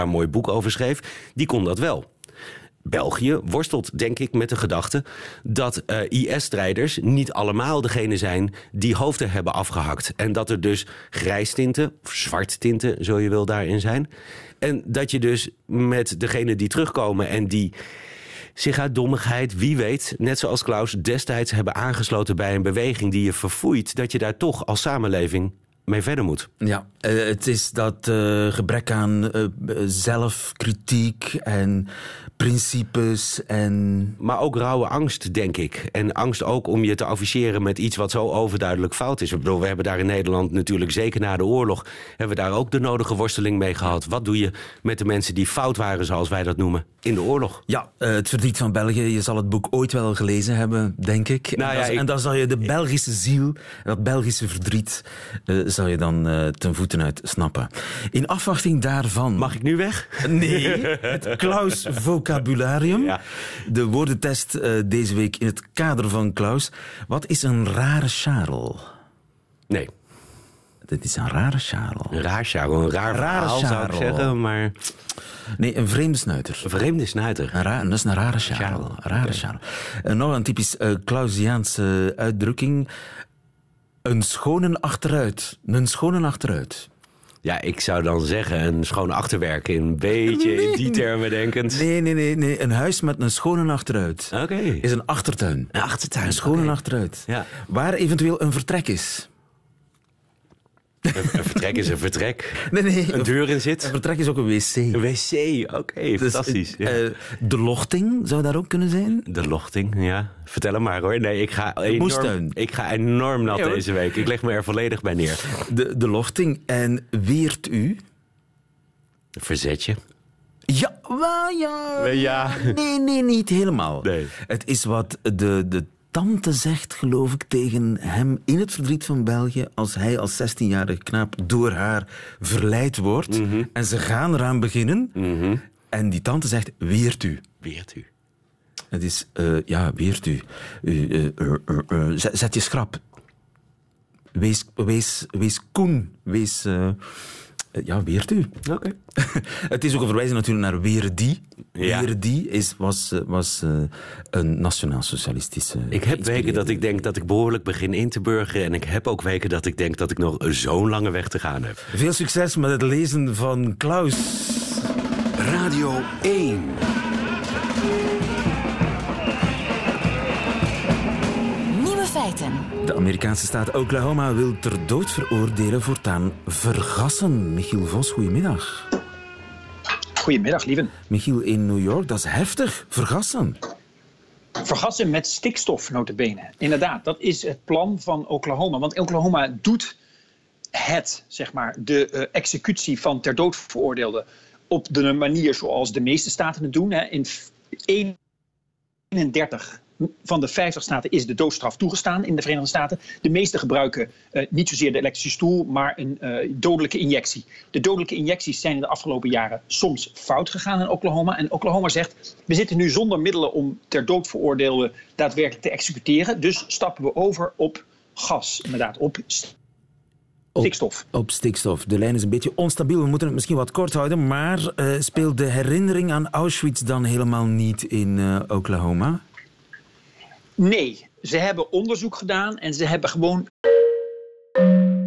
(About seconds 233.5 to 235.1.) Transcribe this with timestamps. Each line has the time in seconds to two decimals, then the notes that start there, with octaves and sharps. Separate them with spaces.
233.64 A#4 C#5
234.55 F#3 C5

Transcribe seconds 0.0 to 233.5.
een mooi boek over schreef, die kon dat wel. België worstelt, denk ik, met de gedachte dat uh, IS-strijders niet allemaal degene zijn die hoofden hebben afgehakt. En dat er dus grijstinten, of zwarttinten, zo je wil, daarin zijn. En dat je dus met degene die terugkomen en die zich uit dommigheid, wie weet, net zoals Klaus, destijds hebben aangesloten bij een beweging die je verfoeit, dat je daar toch als samenleving mee verder moet. Ja, uh, het is dat uh, gebrek aan uh, zelfkritiek en principes en... Maar ook rauwe angst, denk ik. En angst ook om je te afficheren met iets wat zo overduidelijk fout is. Ik bedoel, we hebben daar in Nederland natuurlijk, zeker na de oorlog... hebben we daar ook de nodige worsteling mee gehad. Wat doe je met de mensen die fout waren, zoals wij dat noemen, in de oorlog? Ja, het verdriet van België. Je zal het boek ooit wel gelezen hebben, denk ik. Nou, en, ja, dan, ik... en dan zal je de Belgische ziel, dat Belgische verdriet... zal je dan uh, ten voeten uit snappen. In afwachting daarvan... Mag ik nu weg? Nee, het Klaus vocabularium. Ja. De woordentest uh, deze week in het kader van Klaus. Wat is een rare charel? Nee. Dit is een rare charel. Een raar charel, een raar rare verhaal zou ik zeggen, maar... Nee, een vreemde snuiter. Een vreemde snuiter. Een dat is een rare charel. Een rare okay. charel. Uh, nog een typisch uh, Klausiaanse uitdrukking. Een schone achteruit. Een schone achteruit. Ja, ik zou dan zeggen een schoon achterwerk. Een beetje in die termen denkend. Nee, nee, nee, nee. Een huis met een schone achteruit. Oké. Is een achtertuin. Een achtertuin. Een schone achteruit. Ja. Waar eventueel een vertrek is. Een, een vertrek is een vertrek. Nee, nee. Een deur in zit. Een vertrek is ook een wc. Een wc, oké, Dus, fantastisch. Ja. eh, de lochting zou daar ook kunnen zijn. de lochting, ja. Vertel hem maar hoor. Nee, ik ga enorm, moestuin. ik ga enorm nat Ja, deze week. Ik leg me er volledig bij neer. De, de lochting. En weert u? Verzetje. Ja, ja. Ja. Nee, nee, niet helemaal. Nee. Het is wat de, de tante zegt, geloof ik, tegen hem in het verdriet van België. Als hij als 16-jarige knaap door haar verleid wordt. Mhm. En ze gaan eraan beginnen. En die tante zegt, weert u. Weert u. Het is, eh, ja, weert u. Eh, eh, zet, je schrap. Wees, wees, wees koen. Wees, ja, weert u. Oké. Het is ook een verwijzing natuurlijk naar Weerdi. Ja. Weerdi is, was, eh, was eh, een nationaal-socialistische... Ik heb weken dat ik denk dat ik behoorlijk begin in te burgeren. En ik heb ook weken dat ik denk dat ik nog zo'n lange weg te gaan heb. Veel succes met het lezen van Klaus. Radio 1. Feiten. De Amerikaanse staat Oklahoma wil ter dood veroordelen voortaan vergassen. Michiel Vos, goedemiddag. Goedemiddag, lieven. Michiel, in New York, dat is heftig. Vergassen. Vergassen met stikstof, notabene. Inderdaad, dat is het plan van Oklahoma. Want Oklahoma doet het, zeg maar, de eh, executie van ter dood veroordeelden op de manier zoals de meeste staten het doen. Hè. In f- 31 van de 50 staten is de doodstraf toegestaan in de Verenigde Staten. De meeste gebruiken eh, niet zozeer de elektrische stoel, maar een eh, dodelijke injectie. De dodelijke injecties zijn in de afgelopen jaren soms fout gegaan in Oklahoma. En Oklahoma zegt, we zitten nu zonder middelen om ter dood veroordeelden daadwerkelijk te executeren. Dus stappen we over op gas, inderdaad, op stikstof. Op stikstof. De lijn is een beetje onstabiel. We moeten het misschien wat kort houden. Maar eh, speelt de herinnering aan Auschwitz dan helemaal niet in Oklahoma? Nee, ze hebben onderzoek gedaan en ze hebben gewoon